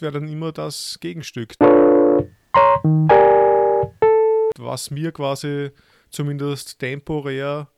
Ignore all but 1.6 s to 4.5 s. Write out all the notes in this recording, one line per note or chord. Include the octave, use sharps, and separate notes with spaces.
D4 F4 A4 B4 C#5
C#5 A#5 C6
D#3
G4 A#4 D5 G#5
A4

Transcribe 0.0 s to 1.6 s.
wäre dann immer das Gegenstück,